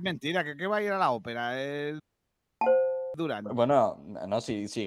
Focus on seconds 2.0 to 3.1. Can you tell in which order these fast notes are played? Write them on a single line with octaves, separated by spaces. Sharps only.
A5 F#5 C5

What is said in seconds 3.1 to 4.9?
Durán. Bueno, no, si, si